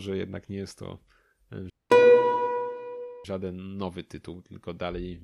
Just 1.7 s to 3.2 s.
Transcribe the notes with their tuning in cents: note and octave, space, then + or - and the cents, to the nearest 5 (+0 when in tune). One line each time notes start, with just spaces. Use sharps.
B4 -20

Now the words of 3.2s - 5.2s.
żaden nowy tytuł, tylko dalej